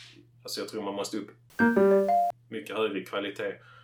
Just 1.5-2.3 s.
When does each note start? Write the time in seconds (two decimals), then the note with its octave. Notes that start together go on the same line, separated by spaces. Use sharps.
1.59 A#3 G6
1.76 G3 D5
1.91 D5
2.09 F5